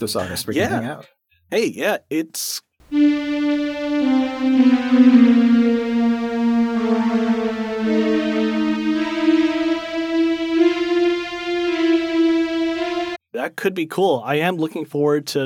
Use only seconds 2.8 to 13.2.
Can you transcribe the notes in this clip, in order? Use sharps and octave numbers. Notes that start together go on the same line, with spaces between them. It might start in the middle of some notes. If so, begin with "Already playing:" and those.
D4
C4
B3
A#3
A#3
A3
D#4
E4
E4
F4
E4
F4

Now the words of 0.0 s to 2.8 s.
this August. We yeah. can hang out. Hey, yeah, it's